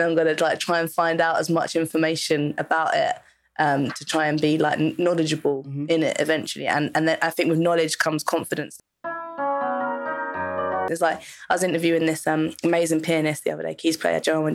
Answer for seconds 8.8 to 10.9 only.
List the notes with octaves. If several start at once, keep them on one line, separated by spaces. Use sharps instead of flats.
E4
C#4
B3
A#4
D#4
F#2
D5
F#4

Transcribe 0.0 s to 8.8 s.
I'm gonna like try and find out as much information about it um, to try and be like knowledgeable mm-hmm. in it eventually. And and then I think with knowledge comes confidence.